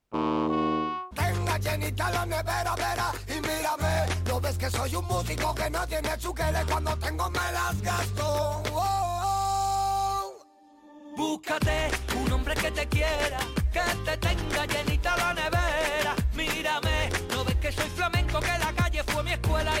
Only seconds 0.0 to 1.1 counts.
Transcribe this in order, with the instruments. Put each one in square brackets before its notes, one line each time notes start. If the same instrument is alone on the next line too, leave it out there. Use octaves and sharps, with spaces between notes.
[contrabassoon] D#2 [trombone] A2
[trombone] F#4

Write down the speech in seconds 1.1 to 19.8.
tenga llenita la nevera, vera. Y mírame, no ves que soy un músico que no tiene chuquele cuando tengo me las gasto. Oh, oh. búscate un hombre que te quiera, que te tenga llenita la nevera. Mírame, no ves que soy flamenco, que la calle fue mi escuela